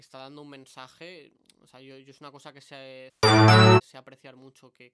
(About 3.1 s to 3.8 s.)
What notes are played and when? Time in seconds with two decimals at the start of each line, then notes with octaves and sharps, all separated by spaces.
3.23 A2 D6
3.48 F#3 E6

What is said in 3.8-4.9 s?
sé apreciar mucho que,